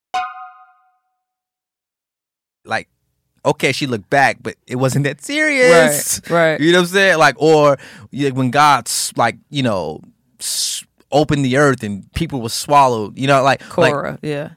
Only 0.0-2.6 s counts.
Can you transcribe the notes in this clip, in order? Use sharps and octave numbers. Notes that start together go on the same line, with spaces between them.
F#5 C6 D#6 F6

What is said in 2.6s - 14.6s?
like okay, she looked back, but it wasn't that serious. Right. Right. You know what I'm saying? Like, or when God's like, you know. Opened the earth and people were swallowed, you know, like Korah, like, yeah,